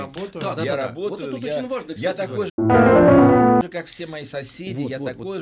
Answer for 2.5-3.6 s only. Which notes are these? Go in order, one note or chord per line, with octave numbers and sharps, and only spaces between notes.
A2
B3
A3 A#3
C4
F3 D4
A#2 C#4
B3
A#2
B3
A3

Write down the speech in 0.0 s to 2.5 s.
работаю. Да, да, я да, работаю, вот это я, очень важно, я такой говоря.